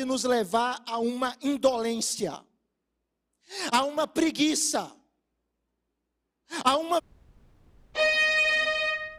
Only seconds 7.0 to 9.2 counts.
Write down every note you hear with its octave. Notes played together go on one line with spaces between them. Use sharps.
D#5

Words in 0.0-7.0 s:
nos levar a uma indolência, a uma preguiça, a uma